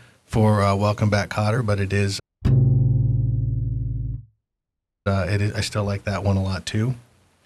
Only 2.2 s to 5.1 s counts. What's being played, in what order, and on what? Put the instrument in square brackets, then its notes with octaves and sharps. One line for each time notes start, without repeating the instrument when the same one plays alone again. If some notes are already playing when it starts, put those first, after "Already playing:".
[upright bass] A1 C3